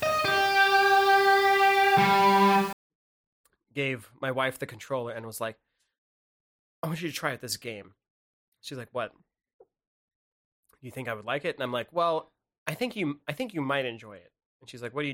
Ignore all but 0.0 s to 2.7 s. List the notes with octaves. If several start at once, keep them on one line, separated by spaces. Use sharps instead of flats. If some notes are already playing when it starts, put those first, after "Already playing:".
D#5
G4
G3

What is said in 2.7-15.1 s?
gave my wife the controller and was like, "I want you to try out this game." She's like, "What? You think I would like it?" And I'm like, "Well, I think you, I think you might enjoy it." And she's like, "What do you